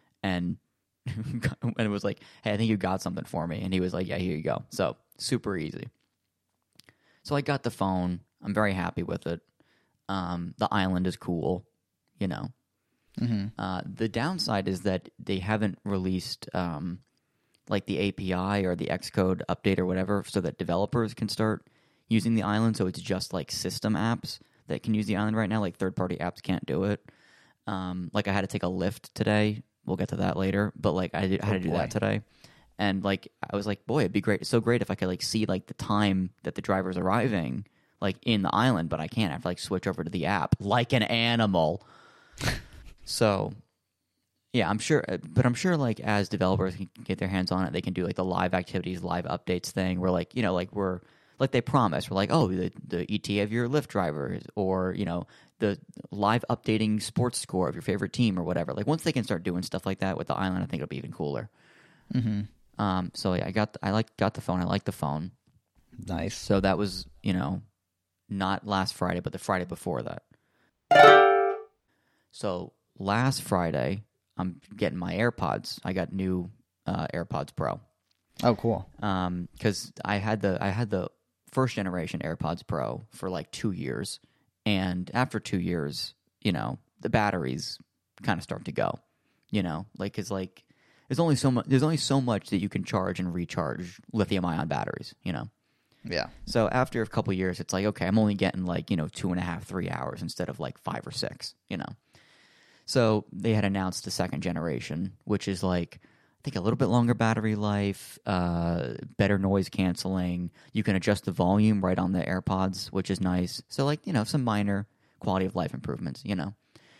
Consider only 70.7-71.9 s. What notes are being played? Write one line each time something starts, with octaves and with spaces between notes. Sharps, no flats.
G4 A4 D5 F5 F#5